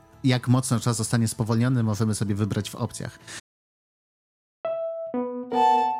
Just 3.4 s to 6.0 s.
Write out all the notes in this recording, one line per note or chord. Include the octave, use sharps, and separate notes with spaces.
E5
B3
B3 A#4 F#5 A5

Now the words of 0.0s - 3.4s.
jak mocno czas zostanie spowolniony, możemy sobie wybrać w opcjach.